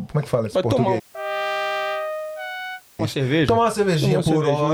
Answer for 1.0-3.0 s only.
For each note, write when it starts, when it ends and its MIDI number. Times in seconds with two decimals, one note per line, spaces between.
1.17 2.09 67
1.17 2.55 75
2.38 2.76 78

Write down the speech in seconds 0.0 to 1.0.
Como é que fala esse Pode tomar português?